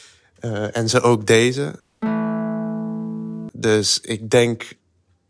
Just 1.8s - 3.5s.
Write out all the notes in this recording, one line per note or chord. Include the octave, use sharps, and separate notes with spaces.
E3 A3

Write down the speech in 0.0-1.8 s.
Uh, en ze ook deze.